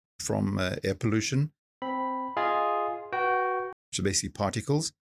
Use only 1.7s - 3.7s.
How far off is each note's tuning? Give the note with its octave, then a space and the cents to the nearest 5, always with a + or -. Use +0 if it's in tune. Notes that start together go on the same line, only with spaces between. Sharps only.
C4 -5 B5 +0
F4 +0 G#4 +0 D#5 +0
F#4 +5 B4 -15 G5 -20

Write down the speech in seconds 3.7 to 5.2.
which are basically particles.